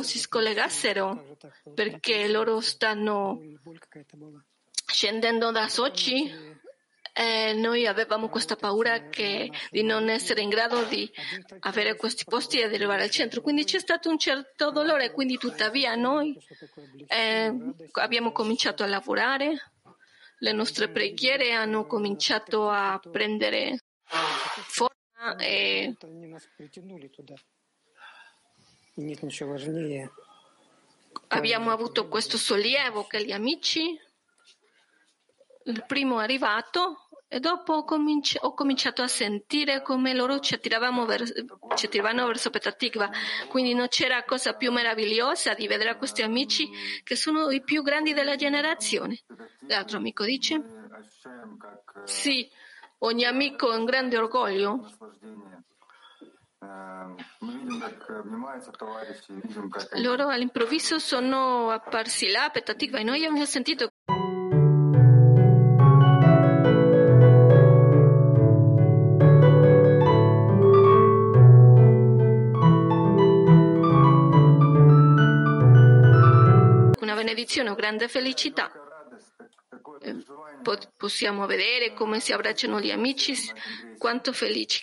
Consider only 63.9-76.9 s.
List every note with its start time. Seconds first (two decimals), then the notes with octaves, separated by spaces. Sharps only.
64.08 F#3 B5
64.51 D3
64.93 B2
65.36 F#3
65.79 C#3 C#6
66.01 F#5
66.21 E3 E5
66.43 C#5
66.64 A3 B4
66.93 C#5
67.07 B2
67.21 B4
67.49 D3 C#5
67.92 D3
68.35 A2
68.77 F#3
69.20 D3 C#5
69.42 B4
69.63 F#3 C#5
69.84 C#5
70.01 A5
70.06 A2 B5
70.48 G3
70.62 C#6
70.73 D6
70.84 C#6
70.91 A3
71.34 B2
71.76 A3
72.19 A3
72.54 C#6
72.61 E3 B5
72.90 A5
73.04 G3
73.18 B5
73.46 E3 B5
73.75 C#6
73.83 D6
73.90 C#3 C#6
74.04 B5
74.32 D3 B5
74.61 D6
74.75 D3
74.89 E6
75.17 A3 F#6
75.46 D6
75.60 B2
75.75 F#6
76.03 A2 F#6
76.13 E6
76.23 D6
76.32 E6
76.46 F#3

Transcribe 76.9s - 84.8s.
che una benedizione, una grande felicità. Eh, possiamo vedere come si abbracciano gli amici, quanto felici